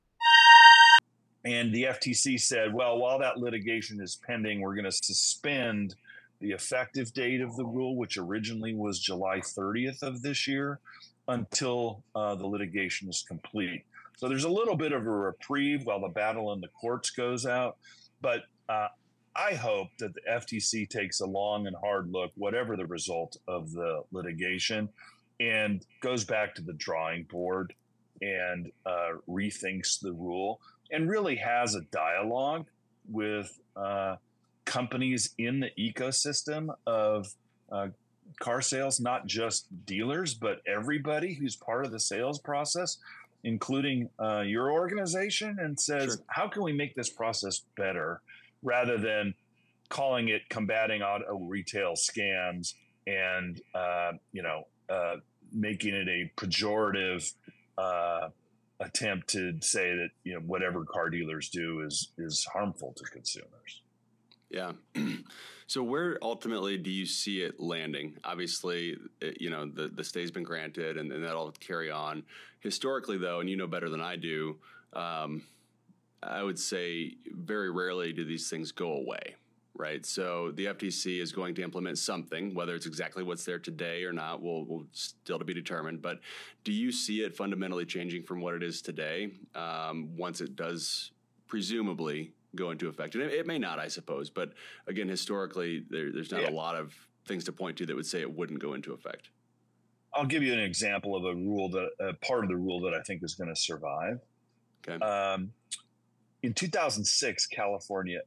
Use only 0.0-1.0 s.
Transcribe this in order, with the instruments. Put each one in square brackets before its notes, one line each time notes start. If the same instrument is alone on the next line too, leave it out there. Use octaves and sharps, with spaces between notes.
[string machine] A#5 G6